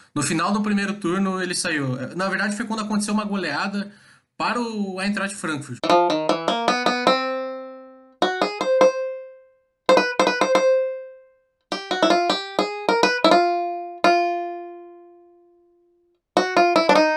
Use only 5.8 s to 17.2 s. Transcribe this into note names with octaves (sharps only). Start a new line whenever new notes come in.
E3
F3
D#3
E3
A#3
B3
B3
C4
F#4
G#4
C5
C5
C5
B4
C5
B4
C5
C5
G4
F#4
E4
F4
G4
G#4
A#4
B4
E4
F4
F4
F#4
F4
E4
D4
D#4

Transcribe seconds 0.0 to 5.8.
No final do primeiro turno ele saiu. Na verdade foi quando aconteceu uma goleada para o Eintracht Frankfurt.